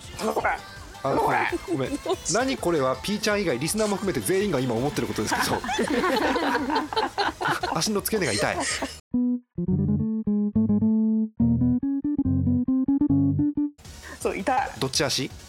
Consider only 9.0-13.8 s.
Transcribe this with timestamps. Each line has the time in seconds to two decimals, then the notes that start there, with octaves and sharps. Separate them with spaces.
9.14 B3
9.58 F3
9.68 F#2 D3 F#3
9.79 G3
9.88 G#3
9.99 A3
10.27 G#3
10.55 G#2 A3
10.69 G#3
10.81 A3
11.40 E2 B2 A#3
11.61 B3
11.83 C#4
12.04 D4
12.18 C#4
12.25 F#2 C#3 C4
12.46 B3
12.68 C4
12.88 C#4
13.01 D4
13.09 G2 D3 C#4
13.39 D4
13.57 D4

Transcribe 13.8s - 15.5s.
そう、痛い。どっち足？